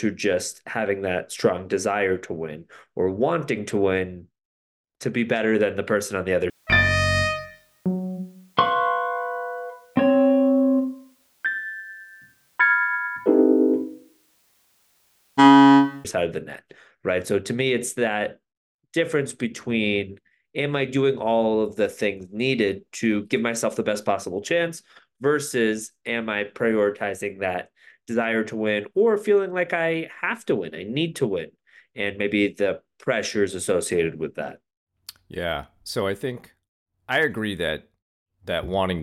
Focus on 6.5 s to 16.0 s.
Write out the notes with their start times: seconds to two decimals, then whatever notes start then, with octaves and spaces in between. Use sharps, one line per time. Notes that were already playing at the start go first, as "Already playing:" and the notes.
6.70 F#1 D#5 A6 D7
7.86 F#3
8.58 B4 F5 C6 C#6
9.97 C4 C#5
11.45 G6 A6
12.59 B5 F6 G#6 A6 C#7
13.26 C4 D#4 E4 G4 A4 B4
15.38 C#3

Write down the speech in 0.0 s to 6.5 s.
to just having that strong desire to win or wanting to win to be better than the person on the other